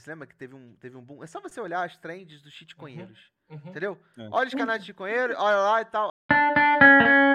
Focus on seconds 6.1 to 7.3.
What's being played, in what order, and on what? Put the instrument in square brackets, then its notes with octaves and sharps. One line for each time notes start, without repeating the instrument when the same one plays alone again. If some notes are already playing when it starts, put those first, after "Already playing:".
[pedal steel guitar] D4
D4
C#4
A#3
C#4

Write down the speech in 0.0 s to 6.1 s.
Você lembra que teve um, teve um boom? É só você olhar as trends dos shitcoinheiros. Uhum. Entendeu? É. Olha os canais de shitcoinheiros, olha lá e tal.